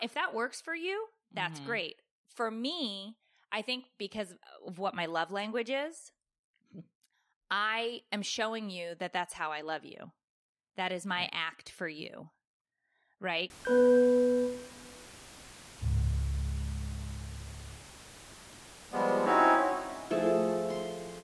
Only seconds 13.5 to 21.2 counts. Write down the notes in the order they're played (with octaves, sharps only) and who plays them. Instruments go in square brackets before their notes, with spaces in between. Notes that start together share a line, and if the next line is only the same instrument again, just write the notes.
[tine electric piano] B3 B4 G6
[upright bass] C#2 G#2
[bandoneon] F3 G3 G#3 B3
C4 C#4 D#4 E4 F#4 C#5
[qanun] F3 A3 G#4 A4
C6